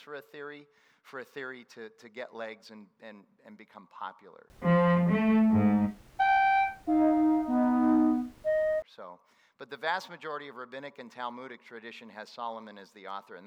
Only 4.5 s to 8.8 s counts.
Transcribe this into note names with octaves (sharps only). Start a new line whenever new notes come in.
F3
A3
G#2
G5
D#4 F5
B3
D#5